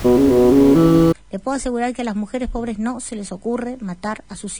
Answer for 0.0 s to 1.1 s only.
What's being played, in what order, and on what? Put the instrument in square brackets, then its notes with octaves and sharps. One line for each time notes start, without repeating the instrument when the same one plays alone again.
[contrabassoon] B2
C#3
B2
C#3
E3